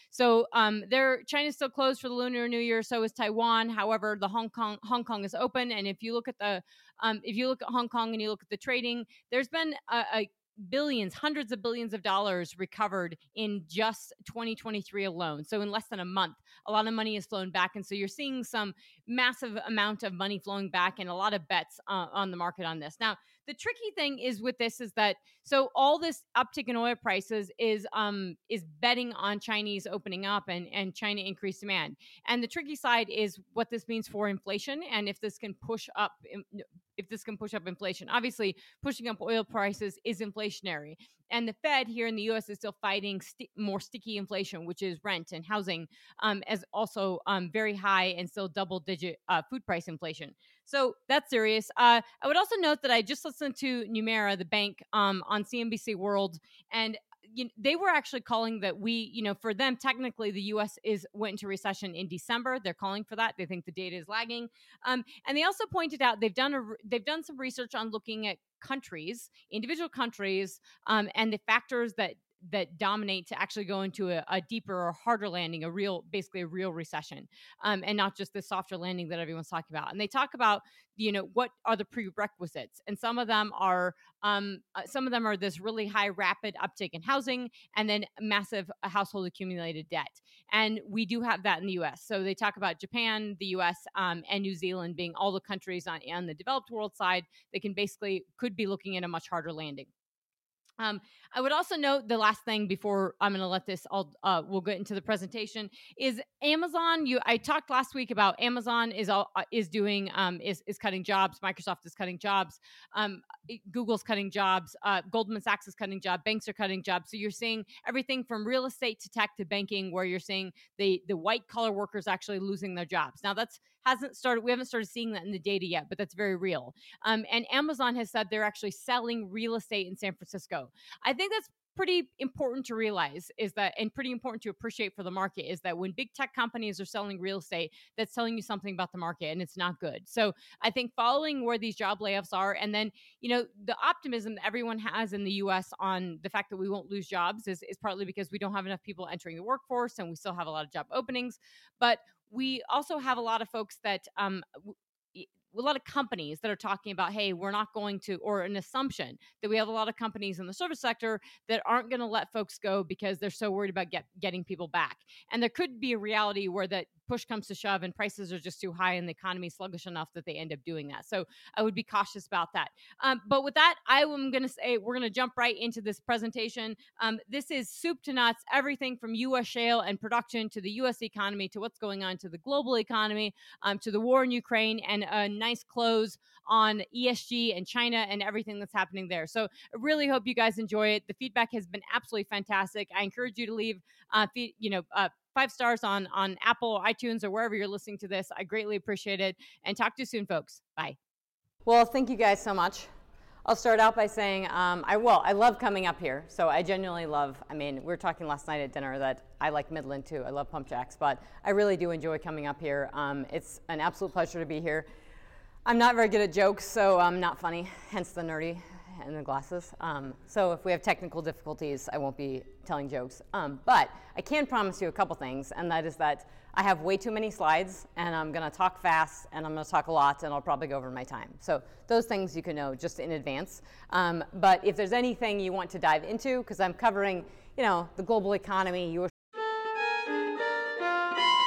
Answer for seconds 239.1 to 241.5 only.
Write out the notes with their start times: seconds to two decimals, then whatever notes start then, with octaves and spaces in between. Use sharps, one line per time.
239.35 A4
239.76 A#4 G#5
240.08 D4 G#4
240.37 A#4 D5
240.78 F4
241.16 B5 C6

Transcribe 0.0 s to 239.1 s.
So, um, there China's still closed for the Lunar New Year. So is Taiwan. However, the Hong Kong Hong Kong is open, and if you look at the um, if you look at Hong Kong and you look at the trading, there's been a, a billions, hundreds of billions of dollars recovered in just 2023 alone. So in less than a month, a lot of money has flown back, and so you're seeing some massive amount of money flowing back, and a lot of bets uh, on the market on this. Now, the tricky thing is with this is that so all this uptick in oil prices is um is betting on Chinese opening up and and China increased demand, and the tricky side is what this means for inflation and if this can push up if this can push up inflation. Obviously, pushing up oil prices is inflationary. And the Fed here in the US is still fighting st- more sticky inflation, which is rent and housing, um, as also um, very high and still double digit uh, food price inflation. So that's serious. Uh, I would also note that I just listened to Nomura, the bank, um, on CNBC World, and you know, they were actually calling that we, you know, for them technically the U.S. is went into recession in December. They're calling for that. They think the data is lagging, um, and they also pointed out they've done a they've done some research on looking at countries, individual countries, um, and the factors that that dominate to actually go into a, a, deeper or harder landing, a real, basically a real recession, um, and not just the softer landing that everyone's talking about. And they talk about, you know, what are the prerequisites, and some of them are, um, uh, some of them are this really high, rapid uptick in housing, and then massive household accumulated debt. And we do have that in the U.S. So they talk about Japan, the U.S., um, and New Zealand being all the countries on, on the developed world side that can basically could be looking at a much harder landing. Um, I would also note the last thing before I'm going to let this all uh, we'll get into the presentation is Amazon. You I talked last week about Amazon is all uh, is doing um, is is cutting jobs. Microsoft is cutting jobs. Um, Google's cutting jobs. Uh, Goldman Sachs is cutting jobs. Banks are cutting jobs. So you're seeing everything from real estate to tech to banking, where you're seeing the the white collar workers actually losing their jobs. Now that's hasn't started. We haven't started seeing that in the data yet, but that's very real. Um, and Amazon has said they're actually selling real estate in San Francisco. I think that's pretty important to realize is that and pretty important to appreciate for the market is that when big tech companies are selling real estate that's telling you something about the market and it's not good. So i think following where these job layoffs are and then you know the optimism that everyone has in the us on the fact that we won't lose jobs is, is partly because we don't have enough people entering the workforce and we still have a lot of job openings. But we also have a lot of folks that um, a lot of companies that are talking about, hey, we're not going to, or an assumption that we have a lot of companies in the service sector that aren't going to let folks go because they're so worried about get, getting people back. And there could be a reality where that push comes to shove and prices are just too high and the economy sluggish enough that they end up doing that. So I would be cautious about that. Um, but with that, I am going to say we're going to jump right into this presentation. Um, this is soup to nuts, everything from U.S. shale and production to the U.S. economy to what's going on to the global economy um, to the war in Ukraine and a nice close on ESG and China and everything that's happening there. So I really hope you guys enjoy it. The feedback has been absolutely fantastic. I encourage you to leave, uh, you know, uh, five stars on on Apple, iTunes, or wherever you're listening to this. I greatly appreciate it. And talk to you soon, folks. Bye. Well, thank you guys so much. I'll start out by saying um, I well, I love coming up here. So I genuinely love. I mean, we were talking last night at dinner that I like Midland too. I love pump jacks, but I really do enjoy coming up here. Um, it's an absolute pleasure to be here. I'm not very good at jokes, so I'm not funny. Hence the nerdy and the glasses. Um, so if we have technical difficulties, I won't be telling jokes. Um, but I can promise you a couple things, and that is that I have way too many slides, and I'm going to talk fast, and I'm going to talk a lot, and I'll probably go over my time. So those things you can know just in advance. Um, but if there's anything you want to dive into, because I'm covering you know, the global economy, U.S.